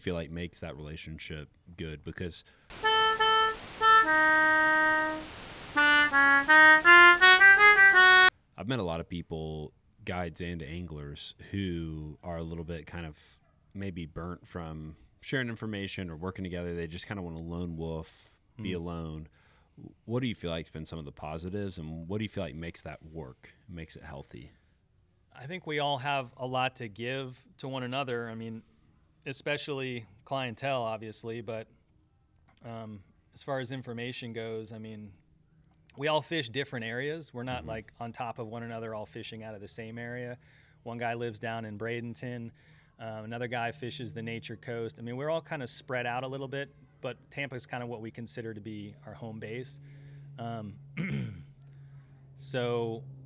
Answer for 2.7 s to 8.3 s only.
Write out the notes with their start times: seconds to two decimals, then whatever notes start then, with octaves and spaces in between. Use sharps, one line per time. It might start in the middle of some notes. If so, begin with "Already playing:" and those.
2.84 A4
3.20 A4
3.82 A4
4.05 D#4
5.77 D4
6.13 C#4
6.49 D#4
6.86 F4
7.22 F#4
7.40 G4
7.59 G#4
7.77 G4
7.95 F#4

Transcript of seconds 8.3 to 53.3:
I've met a lot of people, guides and anglers, who are a little bit kind of maybe burnt from sharing information or working together. They just kind of want to lone wolf, be alone. What do you feel like has been some of the positives, and what do you feel like makes that work, makes it healthy? I think we all have a lot to give to one another. I mean, especially clientele, obviously, but um, as far as information goes, I mean, we all fish different areas. We're not like on top of one another, all fishing out of the same area. One guy lives down in Bradenton. Um, another guy fishes the Nature Coast. I mean, we're all kind of spread out a little bit, but Tampa is kind of what we consider to be our home base. Um, so